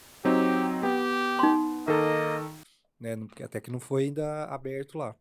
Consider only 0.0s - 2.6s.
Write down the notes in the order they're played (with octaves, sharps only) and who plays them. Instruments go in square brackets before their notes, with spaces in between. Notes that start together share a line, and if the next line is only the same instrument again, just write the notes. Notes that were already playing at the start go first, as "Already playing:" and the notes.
[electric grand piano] F#3 C4 D#4 [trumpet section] G4
[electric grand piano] B3 [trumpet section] G4
[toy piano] D#4 C6
[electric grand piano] D#3 A4 [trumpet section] A#3 D#5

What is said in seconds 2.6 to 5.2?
Né? porque Até que não foi ainda aberto lá.